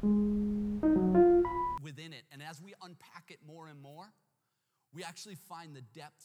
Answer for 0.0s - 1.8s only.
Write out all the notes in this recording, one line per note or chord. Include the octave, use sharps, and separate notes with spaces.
G#3
D#4
F#3
F4
B5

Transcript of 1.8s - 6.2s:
within it. And as we unpack it more and more, we actually find the depth